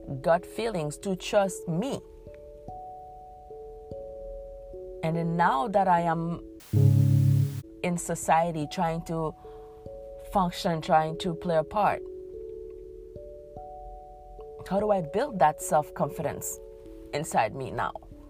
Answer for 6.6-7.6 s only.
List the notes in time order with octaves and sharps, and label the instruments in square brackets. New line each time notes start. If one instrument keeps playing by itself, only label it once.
[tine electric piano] G#2 C#3